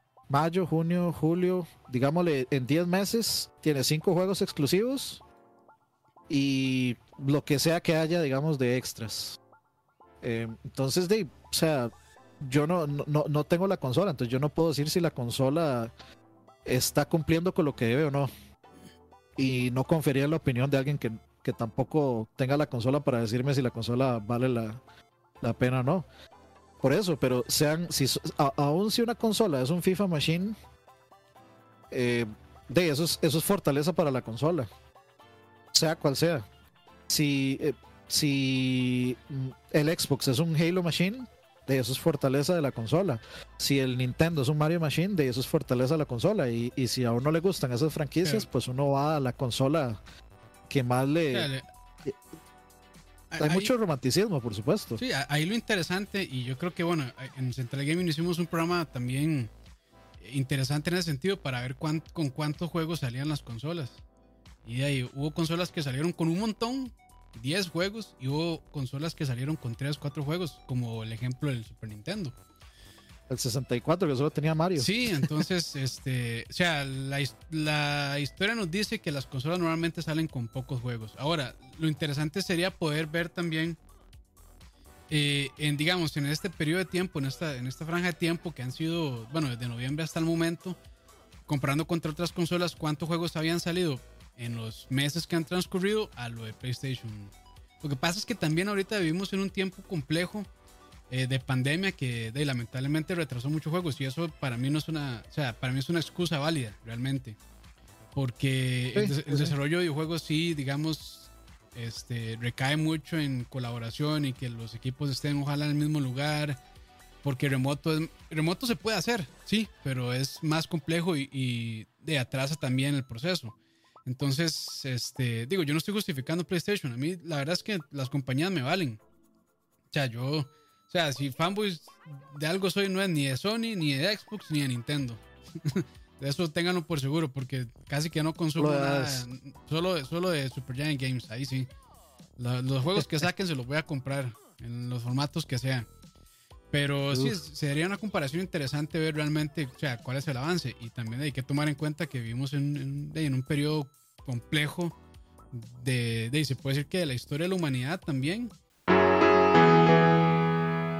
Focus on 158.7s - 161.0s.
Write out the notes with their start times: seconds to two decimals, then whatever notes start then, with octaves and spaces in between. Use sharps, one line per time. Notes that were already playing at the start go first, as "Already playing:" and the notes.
158.88 F#2 F#3 E4 G#4
159.21 F#2 F#3 E4 G#4
159.54 E3 B3 G#4
159.87 E3 B3 G#4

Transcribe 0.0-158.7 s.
mayo, junio, julio, digámosle, en 10 meses tiene 5 juegos exclusivos y lo que sea que haya, digamos, de extras. Eh, entonces, de, o sea, yo no, no, no tengo la consola, entonces yo no puedo decir si la consola está cumpliendo con lo que debe o no. Y no confería la opinión de alguien que, que tampoco tenga la consola para decirme si la consola vale la, la pena o no. Por eso, pero sean, si aún si una consola es un FIFA Machine, eh, de eso es, eso es fortaleza para la consola. Sea cual sea. Si, eh, si el Xbox es un Halo Machine, de eso es fortaleza de la consola. Si el Nintendo es un Mario Machine, de eso es fortaleza de la consola. Y, y si a uno le gustan esas franquicias, pues uno va a la consola que más le... Hay mucho romanticismo, por supuesto. Sí, ahí lo interesante, y yo creo que, bueno, en Central Gaming hicimos un programa también interesante en ese sentido para ver con cuántos juegos salían las consolas. Y de ahí hubo consolas que salieron con un montón 10 juegos y hubo consolas que salieron con 3, 4 juegos, como el ejemplo del Super Nintendo. El 64 que solo tenía Mario. Sí, entonces, este, o sea, la, la, historia nos dice que las consolas normalmente salen con pocos juegos. Ahora, lo interesante sería poder ver también, eh, en, digamos, en este periodo de tiempo, en esta, en esta franja de tiempo que han sido, bueno, desde noviembre hasta el momento, comparando contra otras consolas, cuántos juegos habían salido en los meses que han transcurrido a lo de PlayStation. Lo que pasa es que también ahorita vivimos en un tiempo complejo eh, de pandemia que de, lamentablemente retrasó muchos juegos y eso para mí no es una, o sea, para mí es una excusa válida realmente. Porque el, desarrollo de videojuegos sí, digamos, este, recae mucho en colaboración y que los equipos estén ojalá en el mismo lugar. Porque remoto, remoto se puede hacer, sí, pero es más complejo y, y de atrasa también el proceso. Entonces, este, digo, yo no estoy justificando PlayStation. A mí, la verdad es que las compañías me valen. O sea, yo, sea, si fanboys de algo soy, no es ni de Sony, ni de Xbox, ni de Nintendo. de eso ténganlo por seguro, porque casi que no consumo nada. Solo, solo de Super Giant Games, ahí sí. los juegos que saquen se los voy a comprar en los formatos que sean. Pero sí, sería una comparación interesante ver realmente, o sea, cuál es el avance. Y también hay que tomar en cuenta que vivimos en, en, un periodo complejo de, de, se puede decir que de la historia de la humanidad también,